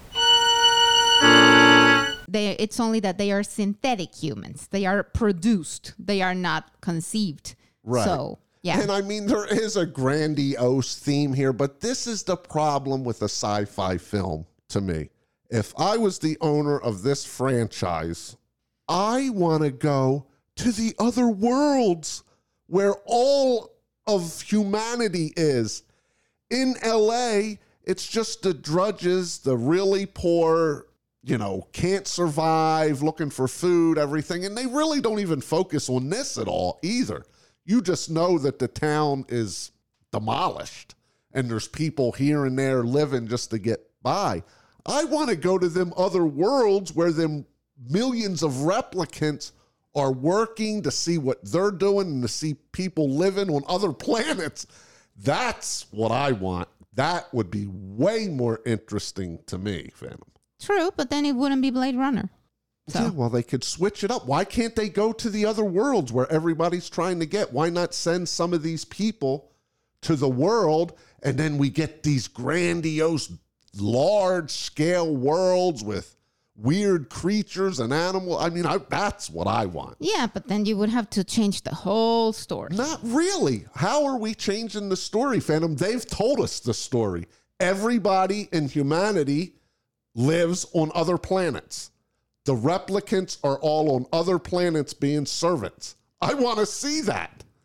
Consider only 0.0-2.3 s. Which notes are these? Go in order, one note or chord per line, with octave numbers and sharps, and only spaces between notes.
A#4 F#6
A#2 C#4 D4 A4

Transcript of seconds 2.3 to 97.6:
They it's only that they are synthetic humans. They are produced. They are not conceived. Right. So yeah, And I mean, there is a grandiose theme here, but this is the problem with a sci fi film to me. If I was the owner of this franchise, I want to go to the other worlds where all of humanity is. In LA, it's just the drudges, the really poor, you know, can't survive, looking for food, everything. And they really don't even focus on this at all either. You just know that the town is demolished and there's people here and there living just to get by. I want to go to them other worlds where them millions of replicants are working to see what they're doing and to see people living on other planets. That's what I want. That would be way more interesting to me, Phantom. true, but then it wouldn't be Blade Runner. Yeah, well, they could switch it up. Why can't they go to the other worlds where everybody's trying to get? Why not send some of these people to the world and then we get these grandiose, large scale worlds with weird creatures and animals? I mean, I, that's what I want. Yeah, but then you would have to change the whole story. Not really. How are we changing the story, Phantom? They've told us the story. Everybody in humanity lives on other planets. The replicants are all on other planets being servants. I want to see that.